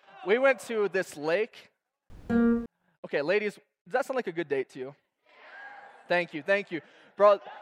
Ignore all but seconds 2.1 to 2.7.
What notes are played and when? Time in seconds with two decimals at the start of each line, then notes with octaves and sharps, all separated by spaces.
2.30 A#3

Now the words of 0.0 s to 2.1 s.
We went to this lake.